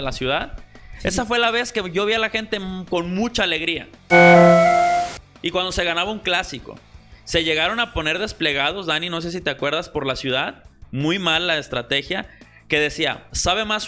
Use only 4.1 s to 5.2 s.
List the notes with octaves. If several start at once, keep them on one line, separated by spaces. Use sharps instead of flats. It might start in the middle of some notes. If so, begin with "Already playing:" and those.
Already playing: F3 F#5
E5
F5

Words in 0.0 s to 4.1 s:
la ciudad. Esa fue la vez que yo vi a la gente con mucha alegría.